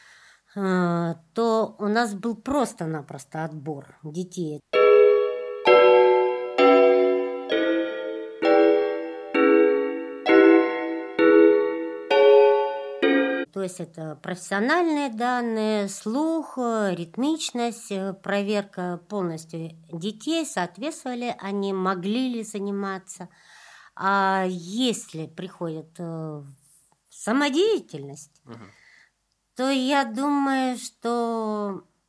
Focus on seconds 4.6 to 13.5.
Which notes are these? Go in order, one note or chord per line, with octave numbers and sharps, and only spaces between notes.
G#4 B4 D#5
F#4 B4 D5 F#5 A5
C#4 F#4 B4 E5 G5
E4 A4 C5 D#5
E4 G#4 B4 D5 G5
C#4 E4 G#4 B4
E4 G4 B4 D#5 F#5
E4 G#4 B4
G#4 C#5 F#5 A5
C#4 F4 A4 C5